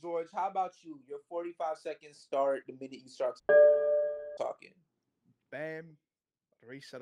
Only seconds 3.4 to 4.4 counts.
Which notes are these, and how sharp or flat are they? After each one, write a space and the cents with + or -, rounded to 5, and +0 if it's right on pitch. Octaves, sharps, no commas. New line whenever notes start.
A4 +0 D5 +10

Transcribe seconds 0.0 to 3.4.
George, how about you? Your 45 seconds start the minute you start